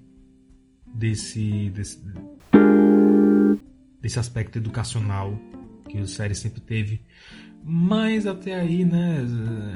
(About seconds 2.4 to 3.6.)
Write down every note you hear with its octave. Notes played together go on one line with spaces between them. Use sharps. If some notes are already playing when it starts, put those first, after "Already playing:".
G#3 D4 F4 G4 G#4 A#4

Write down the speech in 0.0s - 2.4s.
desse, desse